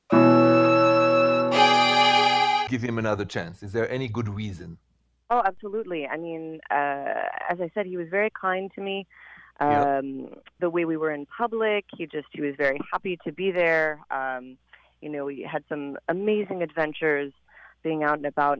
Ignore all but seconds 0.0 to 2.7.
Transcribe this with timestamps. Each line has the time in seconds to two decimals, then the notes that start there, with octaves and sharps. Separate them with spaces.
0.12 B2 E3 C#5 E6
1.52 G#4 D5 G5